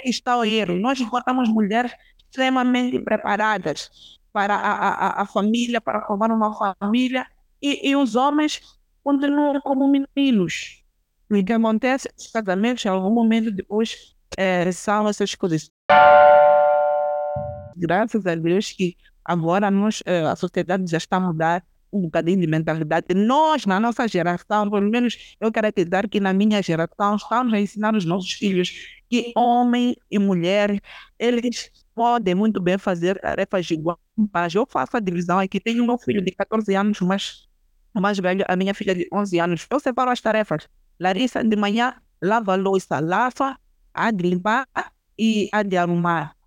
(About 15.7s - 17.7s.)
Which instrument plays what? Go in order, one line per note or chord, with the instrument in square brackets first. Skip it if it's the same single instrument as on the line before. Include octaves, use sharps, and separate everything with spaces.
[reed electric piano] D5 F#5 A5 C6 F6 F#6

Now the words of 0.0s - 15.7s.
que está o erro. Nós encontramos mulheres extremamente preparadas para a, a, a família, para formar uma família, e, e os homens continuam como meninos. O que acontece, os casamentos, em algum momento depois, é, são essas coisas.